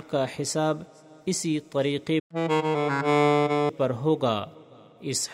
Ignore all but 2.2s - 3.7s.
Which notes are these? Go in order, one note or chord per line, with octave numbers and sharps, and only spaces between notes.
E3
D#3
D#3
D3
C#3
D3
D3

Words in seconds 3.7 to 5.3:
پر ہوگا۔ اس